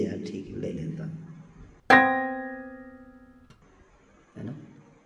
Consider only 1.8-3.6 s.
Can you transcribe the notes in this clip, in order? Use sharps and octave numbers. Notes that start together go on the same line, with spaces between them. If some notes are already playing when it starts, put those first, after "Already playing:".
B3 C4 G#6 A#6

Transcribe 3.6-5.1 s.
है। ना?